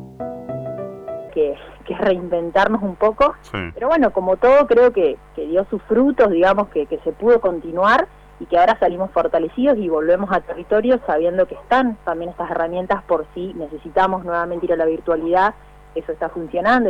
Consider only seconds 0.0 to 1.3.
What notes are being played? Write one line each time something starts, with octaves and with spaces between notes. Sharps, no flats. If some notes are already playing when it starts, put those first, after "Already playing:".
Already playing: C2 G3
B3 E5
C3 E5
E5
G3 D5
E5